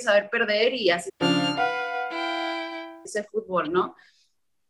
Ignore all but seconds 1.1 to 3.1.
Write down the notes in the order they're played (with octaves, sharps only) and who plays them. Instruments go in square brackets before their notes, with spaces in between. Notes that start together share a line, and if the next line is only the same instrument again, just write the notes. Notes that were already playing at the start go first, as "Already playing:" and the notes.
[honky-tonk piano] C#3 F3 [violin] D4 F6
[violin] B4 [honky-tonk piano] F5 F#5
[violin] E4 G5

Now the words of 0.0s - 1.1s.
saber perder y así